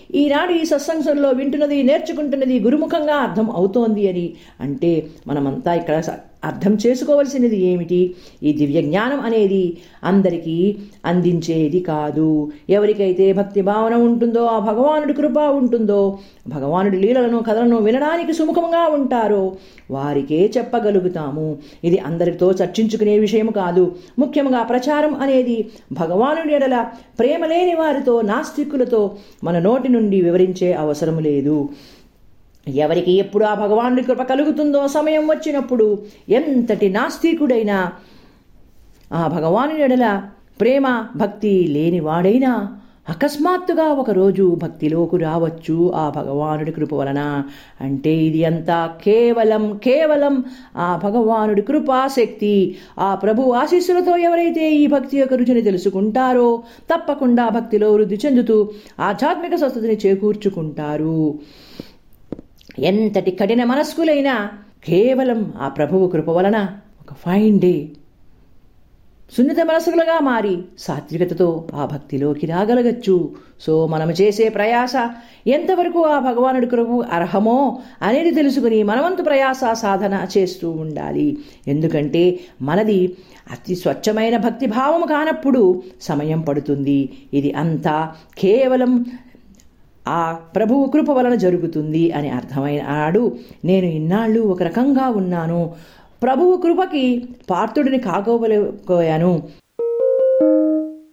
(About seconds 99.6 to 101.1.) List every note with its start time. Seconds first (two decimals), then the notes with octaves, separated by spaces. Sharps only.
99.79 A#4
100.00 C5
100.19 C5
100.40 D#4 D#5